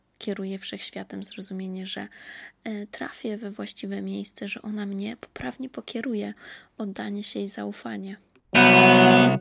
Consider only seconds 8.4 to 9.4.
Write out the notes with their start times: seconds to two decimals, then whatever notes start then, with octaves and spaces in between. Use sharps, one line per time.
8.55 C2 F#3 B3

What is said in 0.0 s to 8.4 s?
kieruje wszechświatem, zrozumienie, że e, trafię we właściwe miejsce, że ona mnie poprawnie pokieruje, oddanie się i zaufanie.